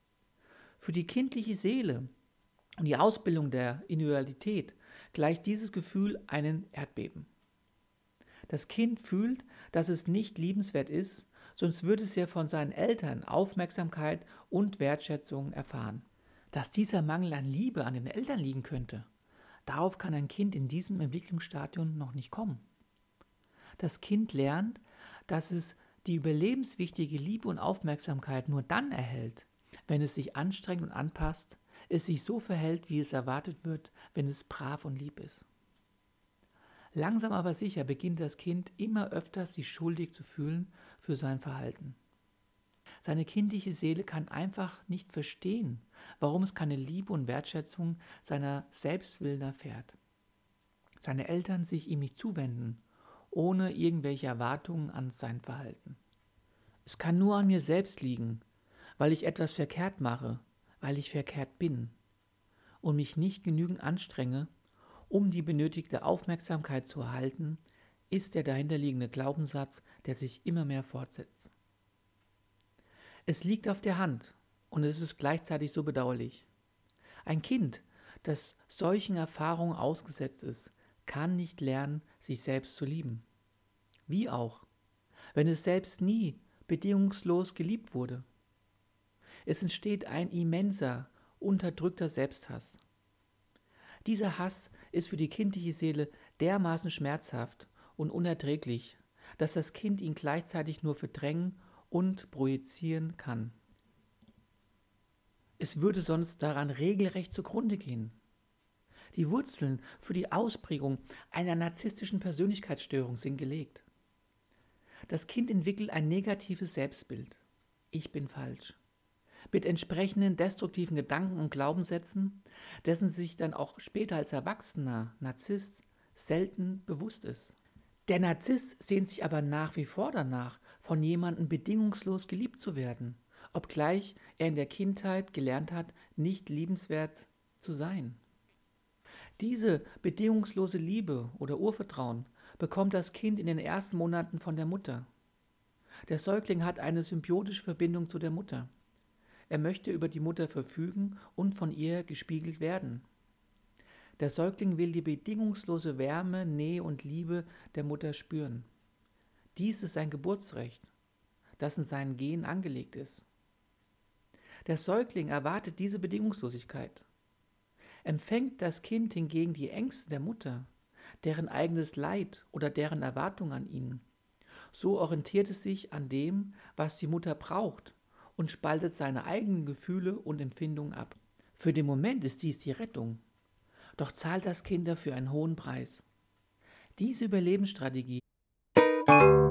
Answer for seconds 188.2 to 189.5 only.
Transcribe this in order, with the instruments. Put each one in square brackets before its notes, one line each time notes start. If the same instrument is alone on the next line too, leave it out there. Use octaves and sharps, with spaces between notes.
[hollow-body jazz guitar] D#4 A#4 B4
[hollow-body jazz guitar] D3 [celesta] G#5 C#6 D#7
[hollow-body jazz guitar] D2 [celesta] G4 B4